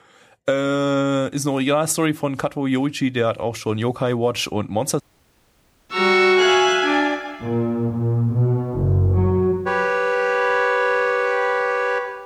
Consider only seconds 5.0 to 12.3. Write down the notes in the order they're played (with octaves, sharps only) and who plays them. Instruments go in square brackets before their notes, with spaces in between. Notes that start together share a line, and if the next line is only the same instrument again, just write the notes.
[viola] G3 A#5 [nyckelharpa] F#4 C#6 [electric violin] E6
[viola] E5 F5 [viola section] G#5 [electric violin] F#6
[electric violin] D4 [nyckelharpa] D5
[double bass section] A#2
A#2
B2
F#1
F#3
[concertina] G4 B4 C#5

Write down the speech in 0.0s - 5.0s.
Äh, ist eine Originalstory von Kato Yoichi, der hat auch schon Yokai Watch und Monster